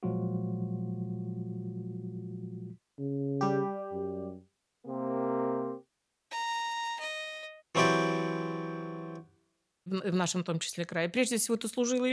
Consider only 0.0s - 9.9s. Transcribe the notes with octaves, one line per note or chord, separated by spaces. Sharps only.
A#2 F3 F#3 G#3 F4 F#4
C#3
G3 G4
F#2
C3 A#3 C4 G4 A#4
A#5
D#5
E3 F#3 C4 E4 G4 D5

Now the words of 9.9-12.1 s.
в, и в нашем в том числе крае. Прежде всего, это служилые